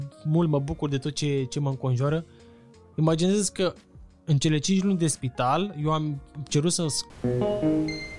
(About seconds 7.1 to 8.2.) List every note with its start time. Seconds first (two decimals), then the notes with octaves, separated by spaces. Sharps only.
7.24 B2
7.41 G#3
7.62 D#3
7.88 C7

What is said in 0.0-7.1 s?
mult mă bucur de tot ce, ce mă înconjoară. Imaginez că în cele 5 luni de spital, eu am cerut să,